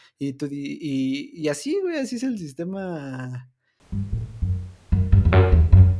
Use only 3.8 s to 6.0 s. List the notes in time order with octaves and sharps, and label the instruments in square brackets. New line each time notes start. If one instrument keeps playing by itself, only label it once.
[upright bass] G2
A2
F#2
F#2
G2
E2
F#2
E2
F#2